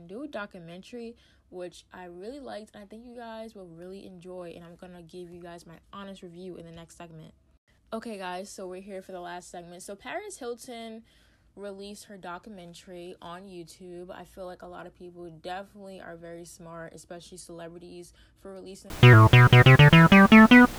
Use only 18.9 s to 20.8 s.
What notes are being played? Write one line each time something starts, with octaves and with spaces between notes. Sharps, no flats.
B2
A2
B2
B2
C3
D3
E3
G3
A3
B3